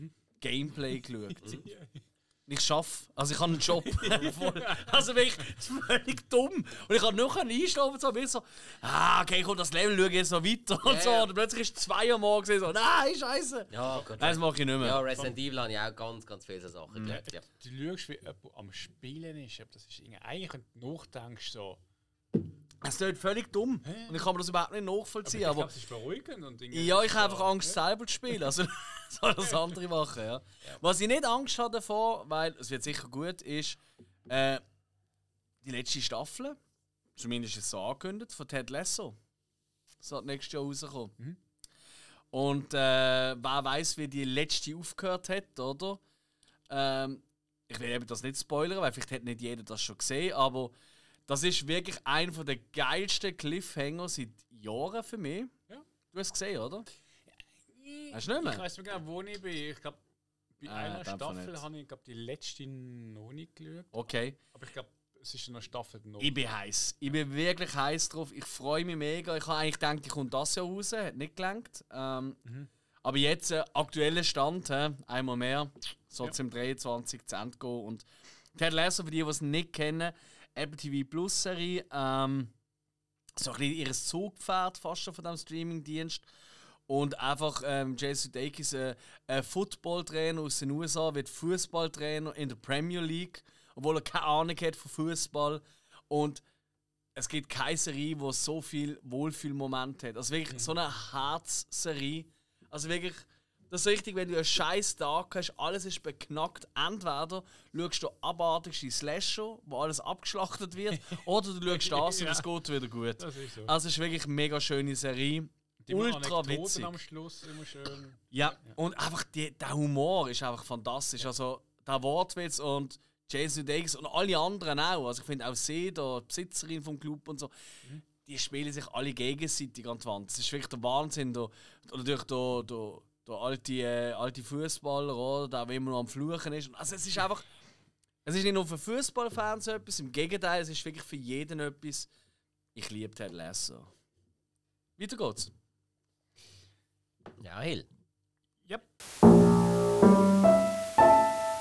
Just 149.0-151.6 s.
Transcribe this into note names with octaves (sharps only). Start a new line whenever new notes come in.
A#1
G3
E5
E5 A5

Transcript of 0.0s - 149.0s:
Gameplay geschaut. Ich schaffe, also ich habe einen Job. Also wirklich, das ist völlig dumm. Und ich habe noch einschlafen so, bin so, ah, okay, komm, das Level schaue ich jetzt noch weiter und Ja, so. Und plötzlich ist es zwei Uhr morgens so, nein, scheiße. Ja. Nein, das mache ich nicht mehr. Ja, Resident Evil habe ich auch ganz, ganz viele Sachen gelernt. Ja. Du schaust, wie jemand am Spielen ist. Das ist irgendwie- eigentlich, wenn du nachdenkst, so. Es ist völlig dumm. Und ich kann mir das überhaupt nicht nachvollziehen. ich Aber, glaube, es ist beruhigend. Und irgendwie ja, ich habe einfach Angst, selber zu spielen. Also soll das andere machen, ja. Was ich nicht Angst habe davor, weil es wird sicher gut, ist äh, die letzte Staffel, zumindest ist es so angekündigt, von Ted Lasso. Das wird nächstes Jahr rauskommen. Und äh, wer weiß, wie die letzte aufgehört hat, oder? Ähm, ich will eben das nicht spoilern, weil vielleicht hat nicht jeder das schon gesehen, aber das ist wirklich einer der geilsten Cliffhanger seit Jahren für mich. Ja. Du hast es gesehen, oder? Hast du nicht Ich mehr? weiß nicht genau, wo ich bin. Ich glaube, bei Ah, einer Staffel habe ich glaub, die letzte noch nicht geschaut. Okay. Aber ich glaube, es ist eine Staffel noch. Ich bin heiß. Ich bin wirklich heiß drauf. Ich freue mich mega. Ich habe eigentlich gedacht, ich komme das Jahr raus. Hat nicht gelangt. Ähm, Aber jetzt, äh, aktueller Stand, äh, einmal mehr, soll es im 23 zu Ende gehen. Und Ted Lasso, für die, die es nicht kennen, Apple TV Plus Serie, ähm, so ein bisschen ihr Zugpferd fast schon von diesem Streamingdienst. Und einfach ähm, Jason Sudeikis, äh, ein Footballtrainer aus den USA, wird Fußballtrainer in der Premier League, obwohl er keine Ahnung hat von Fußball. Und es gibt keine Serie, die so viel Wohlfühlmoment hat. Also wirklich so eine Herzserie. Also wirklich, das ist richtig, wenn du einen scheiß Tag hast, alles ist beknackt. Entweder schaust du abartigste Slasher, wo alles abgeschlachtet wird, oder du schaust das und es geht wieder gut. Das ist so. Also es ist wirklich eine mega schöne Serie. Die Ultra Anekdoten witzig. am Schluss immer schön. Ja, und einfach die, der Humor ist einfach fantastisch. Also der Wortwitz und Jason Sudeikis und alle anderen auch. Also ich finde auch sie, die Besitzerin vom Club und so, die spielen sich alle gegenseitig an die Wand. Das ist wirklich der Wahnsinn. Oder natürlich der, der, der alte, äh, alte Fußballer, oder, der der immer noch am Fluchen ist. Also es ist einfach, es ist nicht nur für Fußballfans etwas, im Gegenteil, es ist wirklich für jeden etwas. Ich liebe Ted Lasso. Weiter geht's. Ja, Hill. Ja,